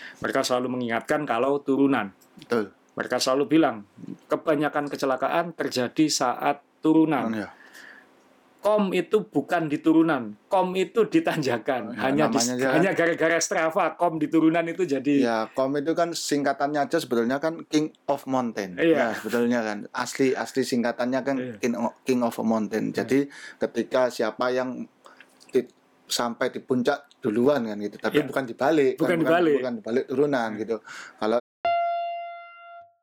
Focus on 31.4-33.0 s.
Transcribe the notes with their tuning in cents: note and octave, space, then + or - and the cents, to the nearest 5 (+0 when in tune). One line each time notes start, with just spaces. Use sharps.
F5 -30